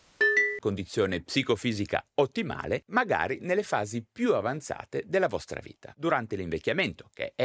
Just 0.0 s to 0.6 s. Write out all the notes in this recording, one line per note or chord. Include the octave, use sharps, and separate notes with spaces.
G#4 A6
B6